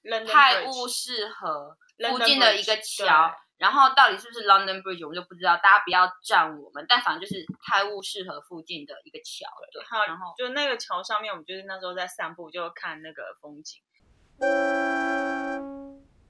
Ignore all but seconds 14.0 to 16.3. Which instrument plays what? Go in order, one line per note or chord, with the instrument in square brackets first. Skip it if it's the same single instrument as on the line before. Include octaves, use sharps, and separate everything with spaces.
[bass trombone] C#4 [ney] E4 [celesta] C5 C#5 [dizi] G5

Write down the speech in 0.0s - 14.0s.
泰晤士河 附近的一个桥，然后到底是不是 London Bridge 我们就不知道，大家不要站我们，但反正就是泰晤士河附近的一个桥。对，然后就那个桥上面，我们就是那时候在散步，就看那个风景，